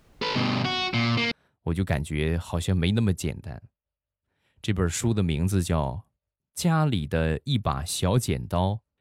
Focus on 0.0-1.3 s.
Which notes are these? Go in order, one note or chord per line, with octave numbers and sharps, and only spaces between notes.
A4 B4
G2 B2
F#4
A#2
A#3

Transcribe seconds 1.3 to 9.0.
我就感觉好像没那么简单。这本书的名字叫《家里的一把小剪刀